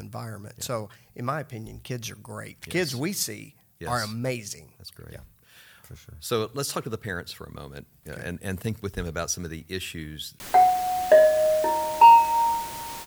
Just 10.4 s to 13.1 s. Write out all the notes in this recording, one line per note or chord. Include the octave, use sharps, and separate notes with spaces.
F#5
D#5
E4
A#5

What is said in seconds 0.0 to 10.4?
environment. Yeah. So, in my opinion, kids are great. The yes. kids we see yes. are amazing. That's great. For sure. So let's talk to the parents for a moment uh, okay. and, and think with them about some of the issues